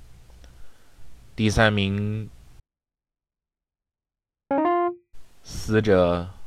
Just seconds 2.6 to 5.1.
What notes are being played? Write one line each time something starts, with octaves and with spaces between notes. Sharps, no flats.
C#4
D#4
F4